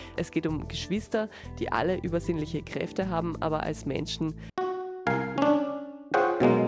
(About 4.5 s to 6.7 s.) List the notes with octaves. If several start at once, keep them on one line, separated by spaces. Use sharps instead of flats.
F#4
C2 A#4 F5 G#5
C#4 D4
F4 G#4 C5 C#5 F#5 G5
B2 F#3 G#3 A#3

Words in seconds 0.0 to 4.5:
Es geht um Geschwister, die alle übersinnliche Kräfte haben, aber als Menschen